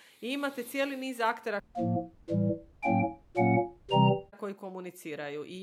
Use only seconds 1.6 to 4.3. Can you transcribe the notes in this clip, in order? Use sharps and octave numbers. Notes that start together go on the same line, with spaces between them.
A2 F3 A#3
A2 E3 G3
A2 F#3 A#3 C#4 G5
A#2 F#3 A#3 C#4 F#5
C3 E3 G3 C4 A#5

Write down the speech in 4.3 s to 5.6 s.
koji komuniciraju. I